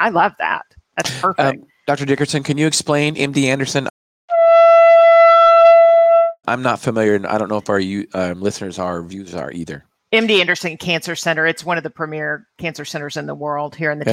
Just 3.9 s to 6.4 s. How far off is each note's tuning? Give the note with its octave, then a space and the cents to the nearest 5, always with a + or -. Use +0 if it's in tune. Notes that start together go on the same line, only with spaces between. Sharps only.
E5 +25